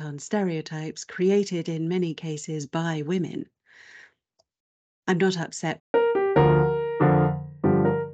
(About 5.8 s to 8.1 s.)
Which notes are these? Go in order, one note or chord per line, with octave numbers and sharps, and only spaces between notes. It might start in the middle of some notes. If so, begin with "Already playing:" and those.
A#4
G4
D2 D3 F3 A#4
F2 D3 F3
G2 D3 F3 G4
A#4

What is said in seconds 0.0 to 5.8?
on stereotypes created in many cases by women. I'm not upset